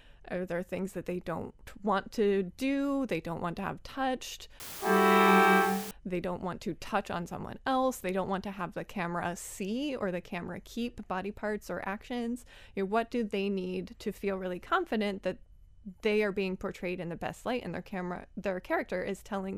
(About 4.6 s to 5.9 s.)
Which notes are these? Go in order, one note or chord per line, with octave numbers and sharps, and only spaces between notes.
G3 E4 F#4 G4 A4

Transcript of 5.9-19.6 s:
They don't want to touch on someone else? They don't want to have the camera see or the camera keep body parts or actions? You know, what do they need to feel really confident that they are being portrayed in the best light and their camera their character is telling